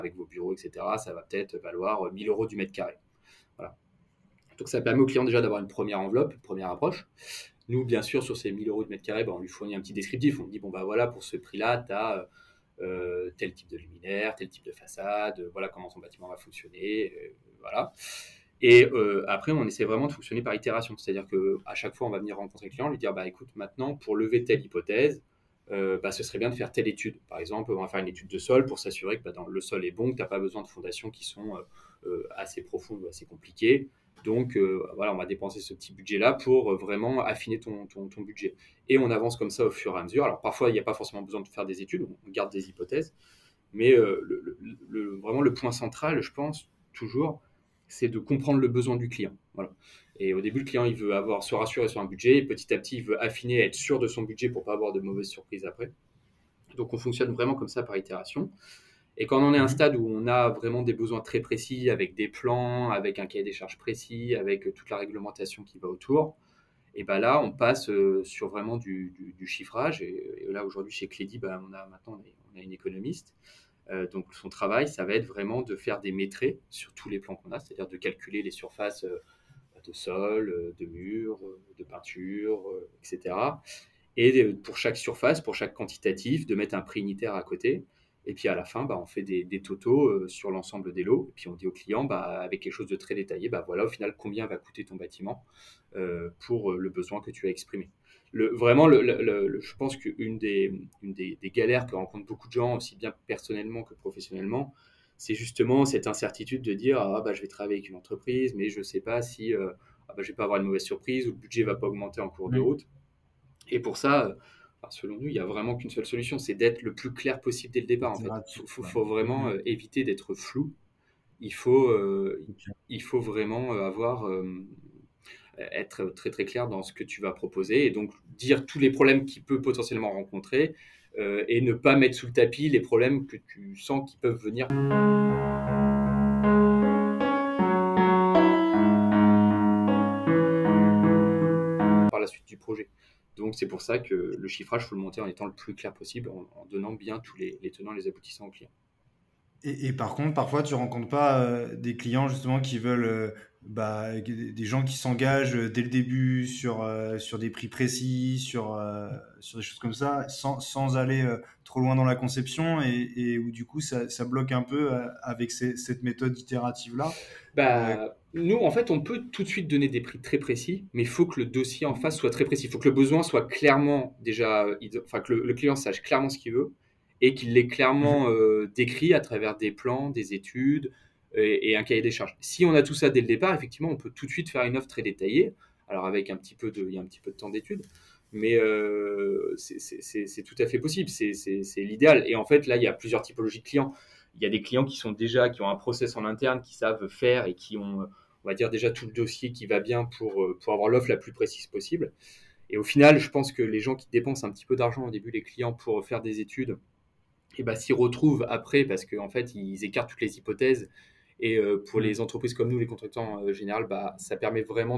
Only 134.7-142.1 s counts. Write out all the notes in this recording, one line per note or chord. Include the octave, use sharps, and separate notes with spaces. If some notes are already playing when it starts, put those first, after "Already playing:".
Already playing: C#3
G#3
C#2
C#2
C#2
G#3
C#4
C#4
F#3
F#3
E4
G#2
G#2
G#2
C#4
E3
G#2
E3
E3
G#2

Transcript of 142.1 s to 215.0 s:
par la suite du projet. Donc c'est pour ça que le chiffrage, il faut le monter en étant le plus clair possible, en, donnant bien tous les, les tenants et les aboutissants au client. Et, par contre, parfois, tu rencontres pas euh, des clients justement qui veulent, euh, bah, des gens qui s'engagent dès le début sur euh, sur des prix précis, sur sur des choses comme ça, sans, sans aller trop loin dans la conception et, et où du coup ça, ça bloque un peu avec cette méthode itérative là. Bah, nous, en fait, on peut tout de suite donner des prix très précis, mais il faut que le dossier en face soit très précis. Il faut que le besoin soit clairement déjà, enfin que le client sache clairement ce qu'il veut et qu'il l'ait clairement mhm. euh, décrit à travers des plans, des études et, un cahier des charges. Si on a tout ça dès le départ, effectivement, on peut tout de suite faire une offre très détaillée. Alors avec un petit peu de, il y a un petit peu de temps d'étude, mais euh, c'est tout à fait possible. C'est l'idéal. Et en fait, là, il y a plusieurs typologies de clients. Il y a des clients qui sont déjà, qui ont un process en interne, qui savent faire et qui ont, on va dire déjà tout le dossier qui va bien pour pour avoir l'offre la plus précise possible. Et au final, je pense que les gens qui dépensent un petit peu d'argent au début, les clients, pour faire des études, et bah, s'y retrouvent après parce qu'en en fait, ils écartent toutes les hypothèses. Et euh, pour les entreprises comme nous, les contractants euh, général, bah, ça permet vraiment